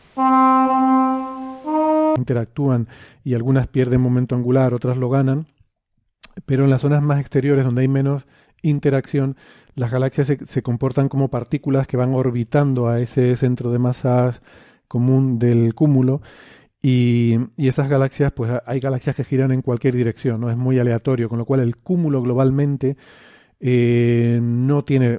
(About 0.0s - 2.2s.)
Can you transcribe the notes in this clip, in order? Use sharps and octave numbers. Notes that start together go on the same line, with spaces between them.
C4
C4
D#4